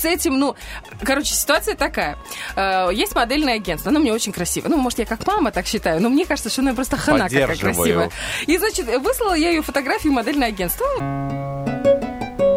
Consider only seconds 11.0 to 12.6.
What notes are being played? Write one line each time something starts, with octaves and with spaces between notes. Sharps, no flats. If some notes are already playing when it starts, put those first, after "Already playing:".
Already playing: C#3
C#4
B3 E5
C#5
B3 E5
G5
G3 C#5